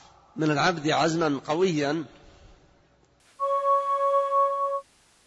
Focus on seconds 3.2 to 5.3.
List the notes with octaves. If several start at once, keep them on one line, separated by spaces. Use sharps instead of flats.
C#5 C#6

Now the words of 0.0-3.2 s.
من العبد عزما قويا